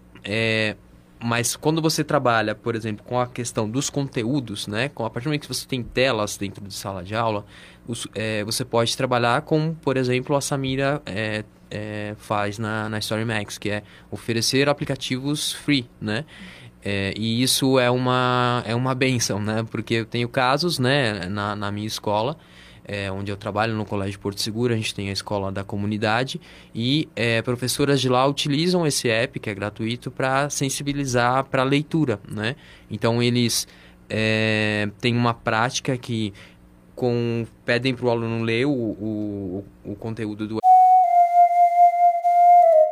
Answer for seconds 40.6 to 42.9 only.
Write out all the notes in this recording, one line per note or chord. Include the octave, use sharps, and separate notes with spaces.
F#5
F5
F5
E5
D#5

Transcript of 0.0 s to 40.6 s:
é, mas quando você trabalha, por exemplo, com a questão dos conteúdos, né? Com, a partir do momento que você tem telas dentro de sala de aula, os, é, você pode trabalhar com, por exemplo, a Samira é, é, faz na, na Story Max, que é oferecer aplicativos free, né? É, e isso é uma, é uma benção, né? Porque eu tenho casos, né, na, na minha escola, é, onde eu trabalho no Colégio Porto Seguro, a gente tem a escola da comunidade e é, professoras de lá utilizam esse app, que é gratuito, para sensibilizar para leitura, né? Então eles é, têm uma prática que com pedem para o aluno ler o, o, o, conteúdo do